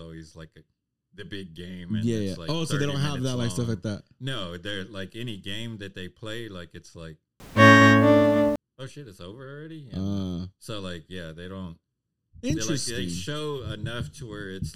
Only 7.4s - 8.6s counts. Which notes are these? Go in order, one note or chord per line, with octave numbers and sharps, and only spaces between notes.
A2 C#4 C#5 G6 A#6
A3 D4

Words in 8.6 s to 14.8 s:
oh shit, it's over already. Uh so like yeah, they don't. They like interesting they show enough to where it's